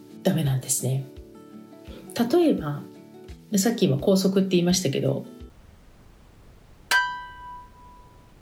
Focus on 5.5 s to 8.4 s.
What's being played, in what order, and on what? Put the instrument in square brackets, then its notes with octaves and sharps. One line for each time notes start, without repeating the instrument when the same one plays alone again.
[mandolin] B5 G6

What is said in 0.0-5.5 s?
ダメなんですね。例えばさっき今校則って言いましたけど